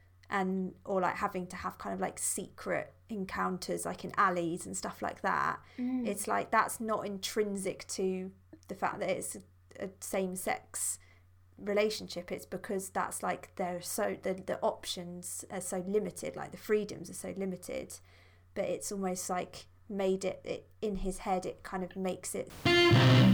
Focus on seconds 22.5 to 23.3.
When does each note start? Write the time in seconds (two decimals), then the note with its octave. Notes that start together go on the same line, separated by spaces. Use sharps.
22.66 F4
22.92 B1 C4